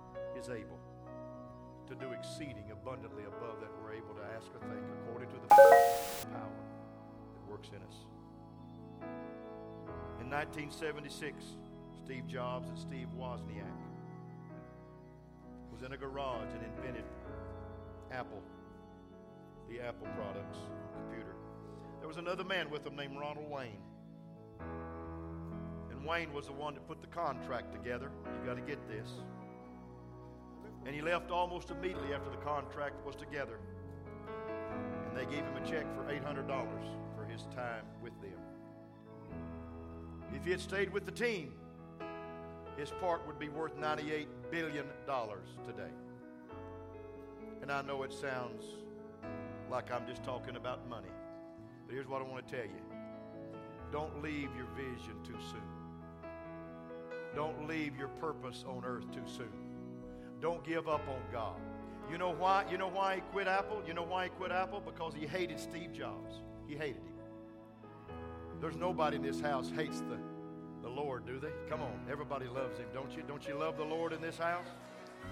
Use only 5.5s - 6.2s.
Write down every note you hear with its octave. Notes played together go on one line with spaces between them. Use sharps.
G#5
C#5
A#4
F5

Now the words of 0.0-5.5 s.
is able to do exceeding abundantly above that we're able to ask or think according to the